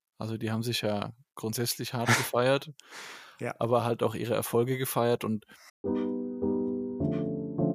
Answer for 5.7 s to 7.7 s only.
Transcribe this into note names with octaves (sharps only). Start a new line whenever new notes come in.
G3 B3 D#4
G3 B3 D#4
D3 F3 A3 C#4
D3 F3 A3 C#4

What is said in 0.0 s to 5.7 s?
Also die haben sich ja grundsätzlich hart gefeiert, ja. aber halt auch ihre Erfolge gefeiert. Und